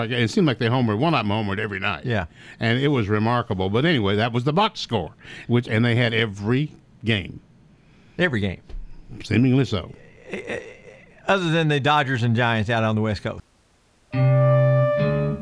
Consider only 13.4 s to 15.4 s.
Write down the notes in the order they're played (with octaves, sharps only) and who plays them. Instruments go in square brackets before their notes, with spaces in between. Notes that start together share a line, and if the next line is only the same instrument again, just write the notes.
[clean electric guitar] C3 [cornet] D5
[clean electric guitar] D2 G#3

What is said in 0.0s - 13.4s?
It seemed like they homered. One of them homered every night. Yeah. and it was remarkable. But anyway, that was the box score, which and they had every game, Every game, seemingly so. other than the Dodgers and Giants out on the West Coast.